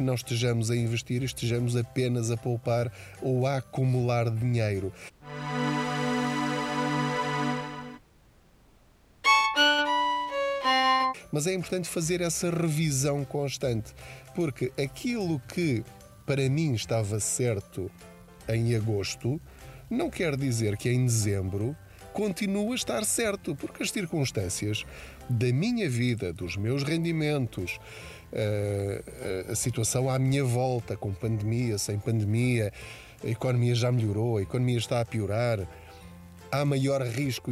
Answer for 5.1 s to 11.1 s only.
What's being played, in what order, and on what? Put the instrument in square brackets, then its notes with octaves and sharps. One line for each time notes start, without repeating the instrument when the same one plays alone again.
[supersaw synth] D3 B3 B5
[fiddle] A5 C#6
D4 F#6
B5
C#5
C4 C6